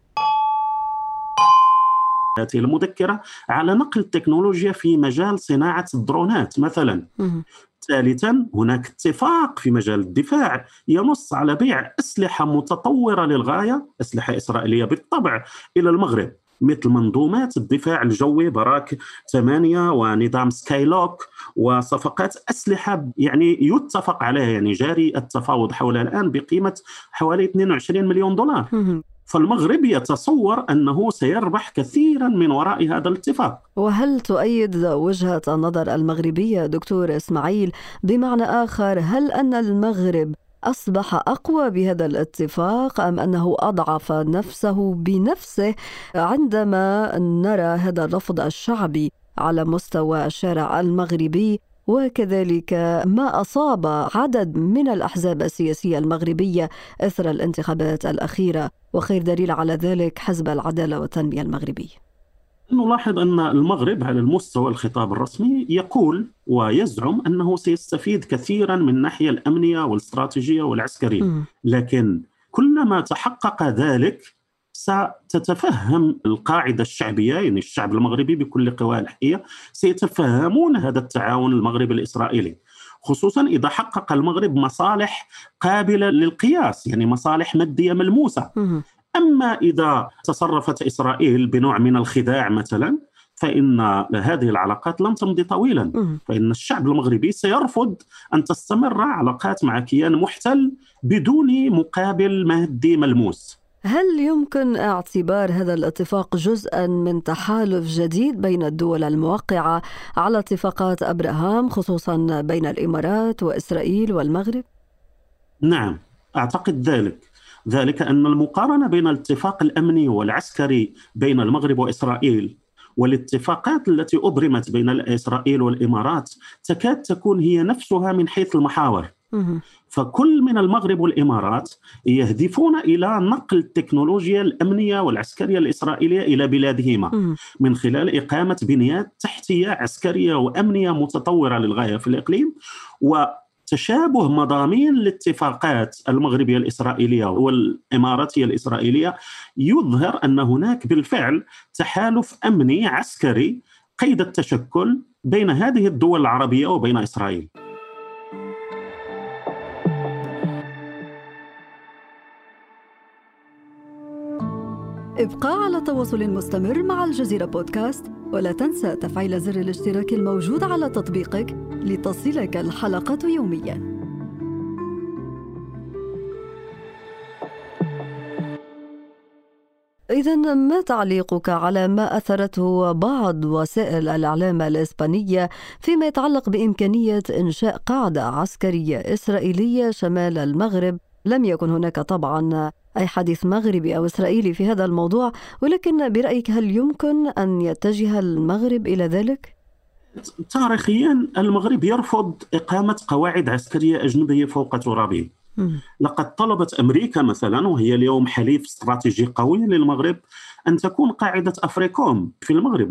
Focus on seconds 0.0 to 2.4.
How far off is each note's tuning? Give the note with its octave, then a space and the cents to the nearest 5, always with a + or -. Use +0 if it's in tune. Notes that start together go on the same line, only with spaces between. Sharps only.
A5 -25 D6 -40
G#5 +0 C6 -15